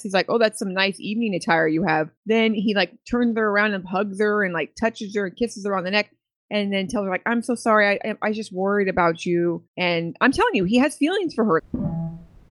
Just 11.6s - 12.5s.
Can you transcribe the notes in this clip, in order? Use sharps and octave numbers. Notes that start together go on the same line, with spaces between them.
A#3
G3
E3